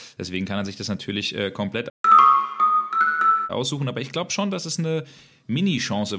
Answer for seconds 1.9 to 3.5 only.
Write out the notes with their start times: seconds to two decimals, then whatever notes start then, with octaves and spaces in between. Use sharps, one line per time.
2.04 E6
2.12 D#6
2.19 C#6
2.60 D#6
2.93 E6
3.01 F#6
3.21 E6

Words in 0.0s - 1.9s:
Deswegen kann er sich das natürlich äh, komplett